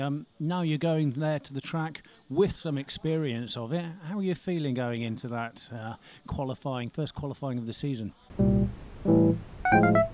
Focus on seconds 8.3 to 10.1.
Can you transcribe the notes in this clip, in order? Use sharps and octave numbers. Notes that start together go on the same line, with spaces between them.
C2 A#2 G3
A2 E3 G3
F#5
A2 F3 G#3 G5
F5
E5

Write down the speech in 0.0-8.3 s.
Um, now you're going there to the track with some experience of it. How are you feeling going into that uh, qualifying, first qualifying of the season?